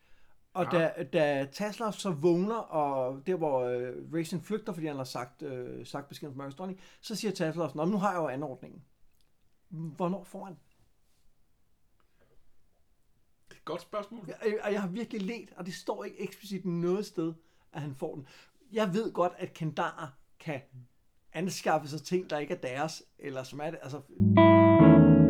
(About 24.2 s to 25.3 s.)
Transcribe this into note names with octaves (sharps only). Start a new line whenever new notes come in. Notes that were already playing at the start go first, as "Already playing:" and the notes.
Already playing: G#2 F#3
E4
E2 D#3 A3 C#4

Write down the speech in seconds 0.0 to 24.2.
Og Ja. da, da Taslov så vågner, og der hvor øh, Raisin flygter, fordi han har sagt, øh, sagt beskeden fra Mørkets dronning, så siger Taslov, Nå, nu har jeg jo anordningen. Hvornår får han? Det er et godt spørgsmål. Jeg, og jeg har virkelig let, og det står ikke eksplicit noget sted, at han får den. Jeg ved godt, at Kendar kan anskaffe sig ting, der ikke er deres, eller som er det, altså